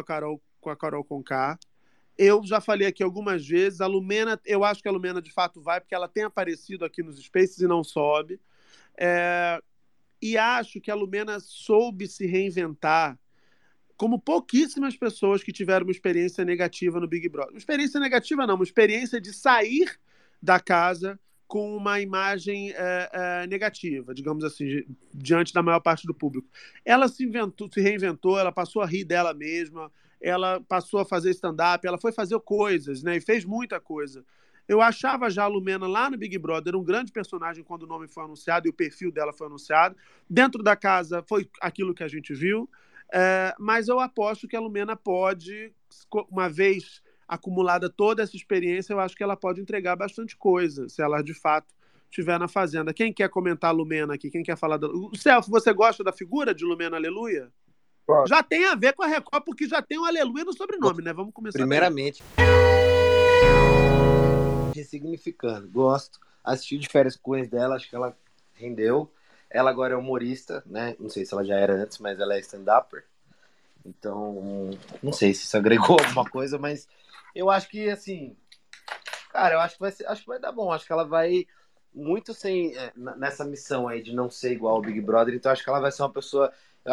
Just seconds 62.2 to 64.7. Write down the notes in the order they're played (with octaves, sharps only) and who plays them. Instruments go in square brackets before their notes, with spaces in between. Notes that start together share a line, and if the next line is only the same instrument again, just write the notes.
[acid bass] F2 [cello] B4
[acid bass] D#1 [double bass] E2 C#3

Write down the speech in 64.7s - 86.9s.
bem. ressignificando. Gosto. Assisti de férias com dela, acho que ela rendeu. Ela agora é humorista, né? Não sei se ela já era antes, mas ela é stand-upper. Então, não sei se isso agregou alguma coisa, mas eu acho que, assim, cara, eu acho que vai, ser, acho que vai dar bom. Acho que ela vai muito sem é, nessa missão aí de não ser igual ao Big Brother. Então, acho que ela vai ser uma pessoa. Eu